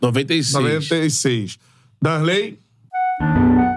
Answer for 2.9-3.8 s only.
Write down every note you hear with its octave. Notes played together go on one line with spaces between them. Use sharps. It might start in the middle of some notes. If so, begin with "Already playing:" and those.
F#5
D#2 D4
B1 F#2 B3
F#5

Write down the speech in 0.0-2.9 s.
96. 96. Danley,